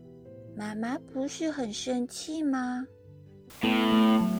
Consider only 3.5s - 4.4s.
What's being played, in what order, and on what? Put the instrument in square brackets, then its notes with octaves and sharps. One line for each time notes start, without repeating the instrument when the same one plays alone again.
[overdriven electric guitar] A2 [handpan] B3
[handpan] A3
F#3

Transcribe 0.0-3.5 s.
妈妈不是很生气吗？